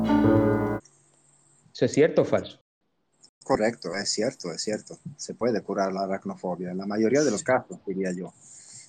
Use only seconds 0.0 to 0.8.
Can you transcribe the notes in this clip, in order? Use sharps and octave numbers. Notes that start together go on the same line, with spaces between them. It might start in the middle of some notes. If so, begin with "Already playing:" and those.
Already playing: A1
D4
A2
G#3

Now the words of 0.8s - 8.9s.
¿Eso es cierto o falso? Correcto, es cierto, es cierto. Se puede curar la aracnofobia, en la mayoría de los casos, diría yo.